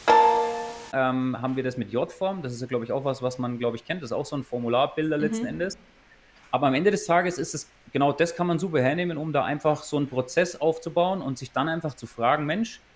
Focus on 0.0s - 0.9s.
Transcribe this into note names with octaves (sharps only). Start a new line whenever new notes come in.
A#3 A5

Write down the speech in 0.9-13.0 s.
ähm, haben wir das mit J-Form. Das ist ja, glaube ich, auch was, was man, glaube ich, kennt. Das ist auch so ein Formularbilder mhm. letzten Endes. Aber am Ende des Tages ist es, genau das kann man super hernehmen, um da einfach so einen Prozess aufzubauen und sich dann einfach zu fragen, Mensch,